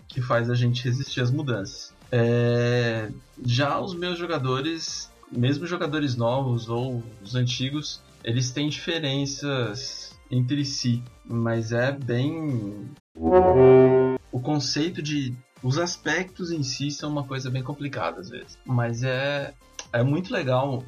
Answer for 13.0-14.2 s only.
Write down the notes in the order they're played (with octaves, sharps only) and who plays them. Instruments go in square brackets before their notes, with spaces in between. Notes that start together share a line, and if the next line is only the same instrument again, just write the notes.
[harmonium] E2
F#3
F2
C3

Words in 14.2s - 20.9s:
o conceito de os aspectos em si são uma coisa bem complicada às vezes, mas é é muito legal